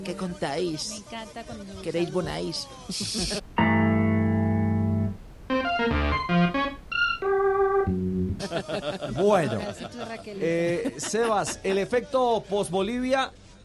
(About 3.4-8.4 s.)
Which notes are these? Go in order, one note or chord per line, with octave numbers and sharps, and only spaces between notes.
G2 E3 A3 A#5
C4
F5
A#3
D2
C6
F3
C#4
F6
G4
F#2